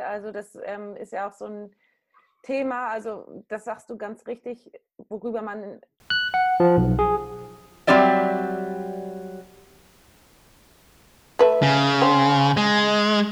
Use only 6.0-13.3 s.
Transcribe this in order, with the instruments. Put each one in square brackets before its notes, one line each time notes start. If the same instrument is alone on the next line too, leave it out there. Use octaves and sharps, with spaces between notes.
[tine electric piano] F#6
F#5
F3
B1
G#4
[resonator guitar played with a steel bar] F#3 G3 C4 G4 D5 E5
[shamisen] A3 B4 E5
[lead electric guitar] C#3
[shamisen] C4
[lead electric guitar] G#3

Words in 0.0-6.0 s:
Also das ähm, ist ja auch so ein Thema, also das sagst du ganz richtig, worüber man